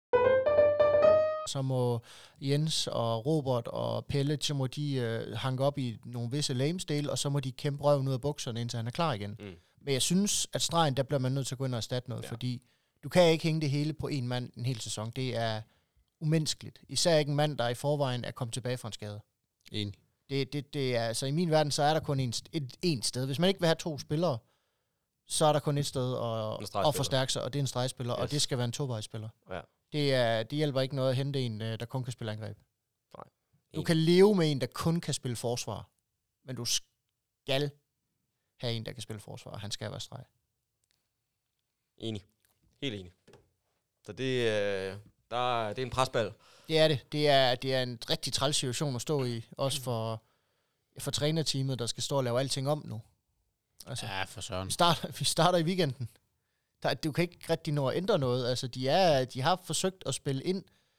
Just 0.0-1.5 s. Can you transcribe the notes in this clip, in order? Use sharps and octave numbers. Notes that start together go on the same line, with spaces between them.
B4
C5
D5
D5
D5
D5
D#5